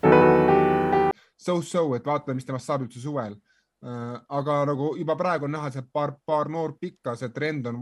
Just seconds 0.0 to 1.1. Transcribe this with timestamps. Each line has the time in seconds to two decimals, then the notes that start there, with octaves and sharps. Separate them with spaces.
0.03 E2 D#3 F#3 A4
0.12 B4
0.21 F#4 A4
0.48 G4
0.92 G4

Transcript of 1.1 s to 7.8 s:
so-so, et vaatame, mis temast saab üldse suvel. Äh, aga nagu juba praegu on näha, see paar, paar noort pikka, see trend on